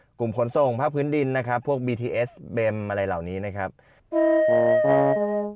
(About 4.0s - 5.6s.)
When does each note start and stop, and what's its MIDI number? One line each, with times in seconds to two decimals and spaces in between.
4.13 4.39 64
4.13 5.42 75
4.48 4.74 46
4.84 5.11 49
5.16 5.50 56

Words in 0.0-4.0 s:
กลุ่มขนส่งภาคพื้นดินนะครับ พวก BTS BEM อะไรเหล่านี้นะครับ